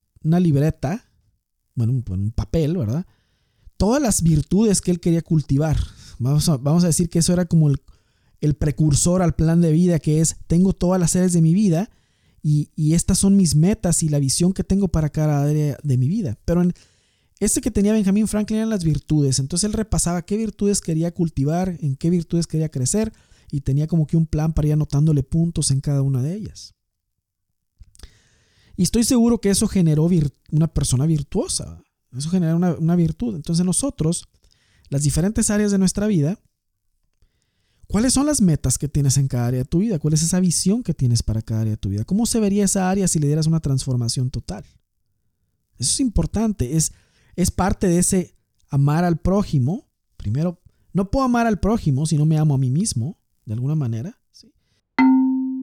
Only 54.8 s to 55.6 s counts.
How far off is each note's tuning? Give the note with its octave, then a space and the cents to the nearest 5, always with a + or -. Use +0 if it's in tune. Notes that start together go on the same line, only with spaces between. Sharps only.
C4 +0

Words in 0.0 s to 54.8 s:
una libreta, bueno, en un papel, ¿verdad? Todas las virtudes que él quería cultivar. Vamos a, vamos a decir que eso era como el, el, precursor al plan de vida, que es, tengo todas las áreas de mi vida y, estas son mis metas y la visión que tengo para cada área de mi vida. Pero en este que tenía Benjamin Franklin eran las virtudes. Entonces él repasaba qué virtudes quería cultivar, en qué virtudes quería crecer y tenía como que un plan para ir anotándole puntos en cada una de ellas. Y estoy seguro que eso generó una persona virtuosa. Eso generó una, una virtud. Entonces nosotros, las diferentes áreas de nuestra vida, ¿cuáles son las metas que tienes en cada área de tu vida? ¿Cuál es esa visión que tienes para cada área de tu vida? ¿Cómo se vería esa área si le dieras una transformación total? Eso es importante. Es, es parte de ese amar al prójimo. Primero, no puedo amar al prójimo si no me amo a mí mismo, de alguna manera. ¿sí?